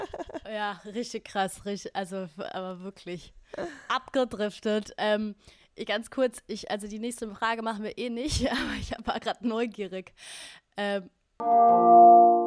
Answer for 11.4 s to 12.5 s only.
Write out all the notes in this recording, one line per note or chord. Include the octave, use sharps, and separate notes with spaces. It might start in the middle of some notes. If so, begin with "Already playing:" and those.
Already playing: A#3 D4
G4
F3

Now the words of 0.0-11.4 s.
ja, richtig krass, richtig, also aber wirklich abgedriftet. Ähm, ganz kurz, ich, also die nächste Frage machen wir eh nicht, aber ich war gerade neugierig. Ähm,